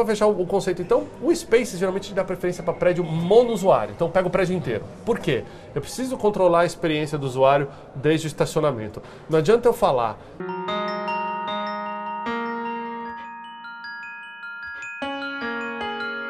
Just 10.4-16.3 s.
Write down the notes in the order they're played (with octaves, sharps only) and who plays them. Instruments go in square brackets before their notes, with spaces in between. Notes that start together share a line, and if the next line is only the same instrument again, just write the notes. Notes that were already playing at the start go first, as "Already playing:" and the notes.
Already playing: [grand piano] F3 F#3
[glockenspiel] A#5
[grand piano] G#3 [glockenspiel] D#6
[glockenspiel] A#6
A#5
A#5
[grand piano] G#3 [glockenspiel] D#6
[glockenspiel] A#6
A#5
A#5
[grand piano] A#3 [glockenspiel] D#6
[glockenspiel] A#6
A#5
A#5
G#6
D#7
F#7
F6
G#6
D#7
F#7
F6
G#6
D#7
[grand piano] C#4 [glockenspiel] F#7
[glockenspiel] F6
[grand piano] A#3 [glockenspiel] G#6
[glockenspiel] D#7
[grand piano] G#4 [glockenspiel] F#7
[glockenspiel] F6